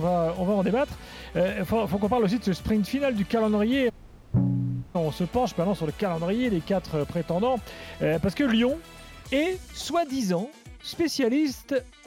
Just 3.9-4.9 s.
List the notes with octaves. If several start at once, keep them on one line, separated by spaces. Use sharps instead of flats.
B2 F#3 C#4